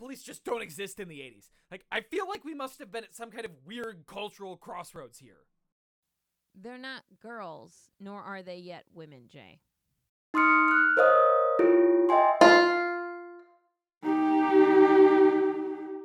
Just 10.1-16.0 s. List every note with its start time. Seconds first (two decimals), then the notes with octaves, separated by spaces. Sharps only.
10.34 D#4 C6 D#6 F6 C#7
10.68 F6 F#6
10.97 A#4 C5 C#5 D#5 F5 D#6
11.59 E4 F4 G4 A4 C#5
12.09 D#5 E5 G5 G#5 C6
12.41 F4
14.03 D#4 G4